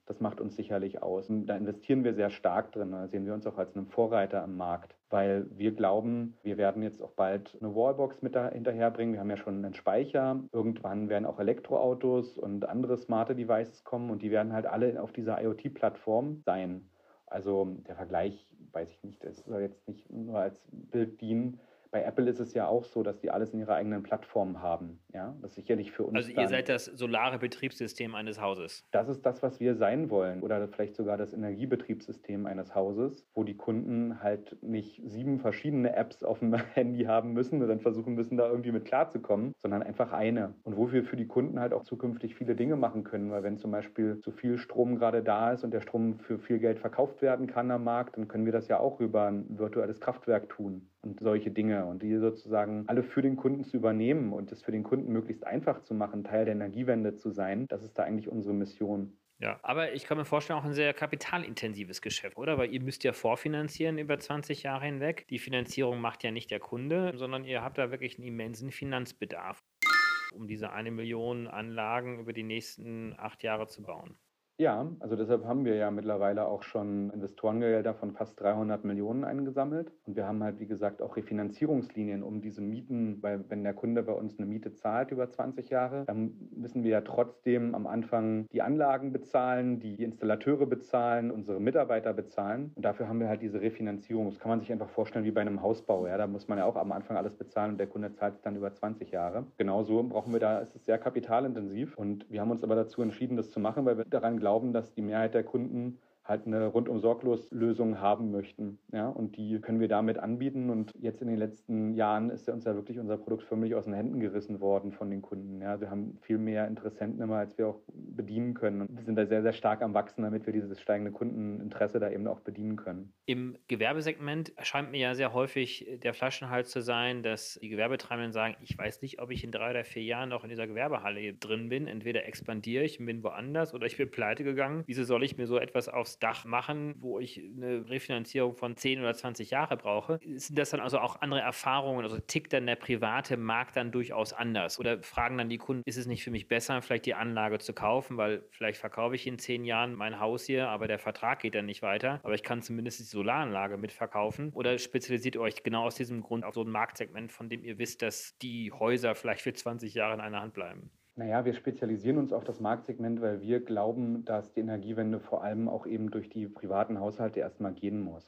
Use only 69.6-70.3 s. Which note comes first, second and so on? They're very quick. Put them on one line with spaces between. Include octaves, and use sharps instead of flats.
C7 D#6 F6 A6